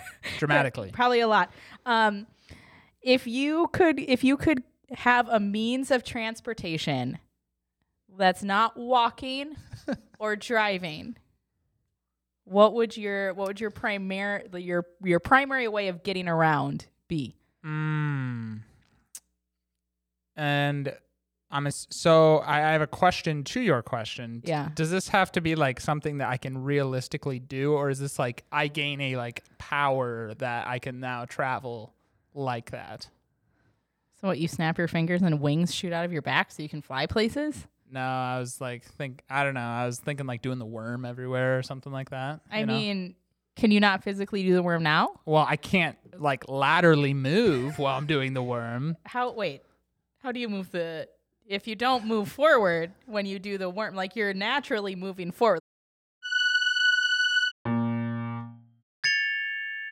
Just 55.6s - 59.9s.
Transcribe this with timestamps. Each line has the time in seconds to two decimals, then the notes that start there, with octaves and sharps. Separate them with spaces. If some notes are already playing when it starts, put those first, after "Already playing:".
56.21 F#6
57.65 A#2
59.04 G#6 A6 C#7 F7 G7